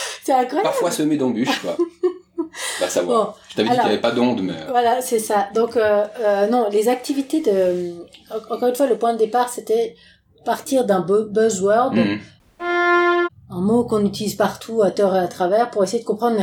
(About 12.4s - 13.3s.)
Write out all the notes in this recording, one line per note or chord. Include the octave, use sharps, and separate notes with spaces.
F4